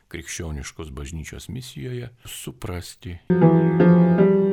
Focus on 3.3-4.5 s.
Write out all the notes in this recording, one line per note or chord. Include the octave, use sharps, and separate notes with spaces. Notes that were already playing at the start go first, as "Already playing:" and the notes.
Already playing: F3 F#3
E3
F3
G3